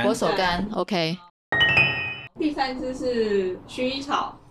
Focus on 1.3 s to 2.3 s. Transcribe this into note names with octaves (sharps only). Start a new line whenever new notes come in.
A#6
F#7
E7
D#7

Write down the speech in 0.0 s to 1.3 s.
佛手柑，OK。